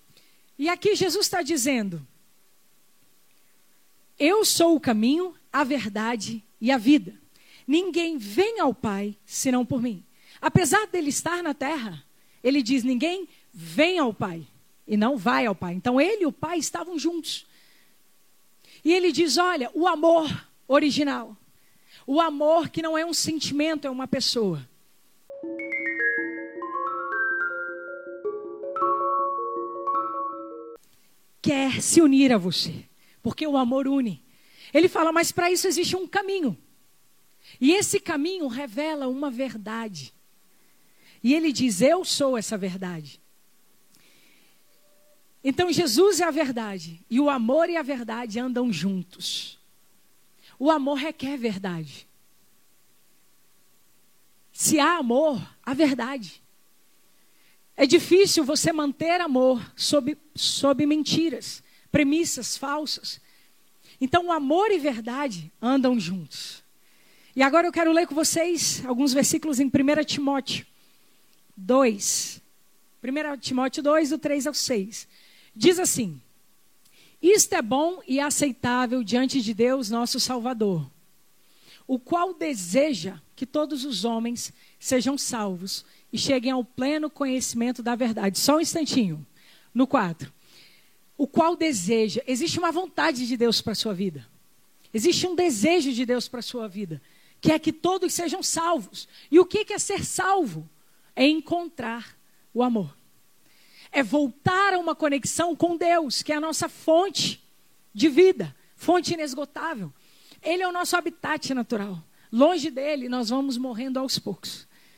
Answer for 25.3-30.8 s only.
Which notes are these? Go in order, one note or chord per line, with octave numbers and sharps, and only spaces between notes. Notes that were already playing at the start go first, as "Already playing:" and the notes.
Already playing: C#5
E4
C#5 C#7
C7
E4
A#6
A#4 G#6
E4
C#5
F4
C6
C5 C#6
E6
F4
F6
G#4 G6
F4
F6
C5
F4
C#5
F4
G#4
F4
C#5
E6
F4 C#6
C#5
F4
A#4
F4
C#5
C#6
E4 E6
C#5
E4
A#4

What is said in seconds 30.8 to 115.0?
quer se unir a você, porque o amor une. Ele fala, mas para isso existe um caminho. E esse caminho revela uma verdade. E ele diz: Eu sou essa verdade. Então Jesus é a verdade. E o amor e a verdade andam juntos. O amor requer verdade. Se há amor, há verdade. É difícil você manter amor sob, sob mentiras, premissas falsas. Então, amor e verdade andam juntos. E agora eu quero ler com vocês alguns versículos em 1 Timóteo 2. 1 Timóteo 2, do 3 ao 6. Diz assim: Isto é bom e aceitável diante de Deus, nosso Salvador, o qual deseja que todos os homens sejam salvos e cheguem ao pleno conhecimento da verdade. Só um instantinho. No 4. O qual deseja, existe uma vontade de Deus para a sua vida. Existe um desejo de Deus para a sua vida, que é que todos sejam salvos. E o que é ser salvo? É encontrar o amor. É voltar a uma conexão com Deus, que é a nossa fonte de vida, fonte inesgotável. Ele é o nosso habitat natural. Longe dele, nós vamos morrendo aos poucos.